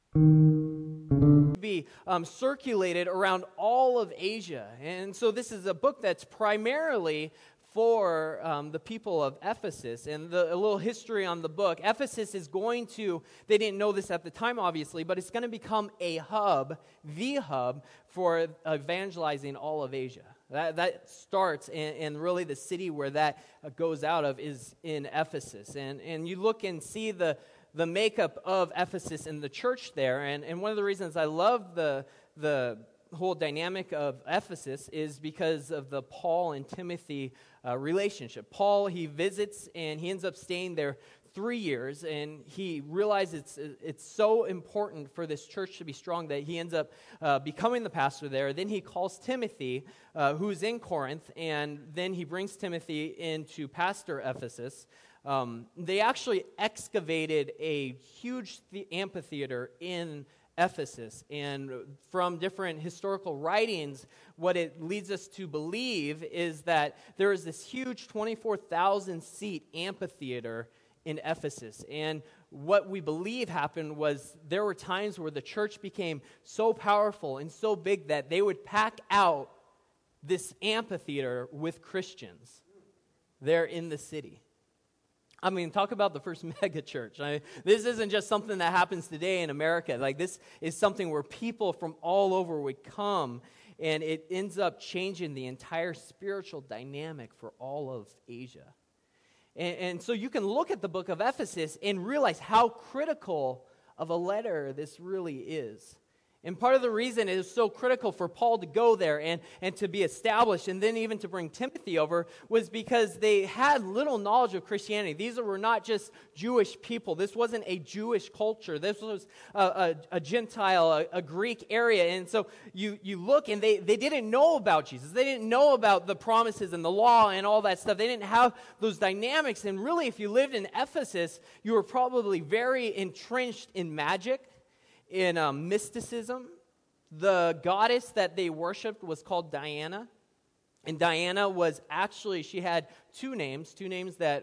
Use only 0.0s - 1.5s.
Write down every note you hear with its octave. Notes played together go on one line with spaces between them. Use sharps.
D#3
C#3
D3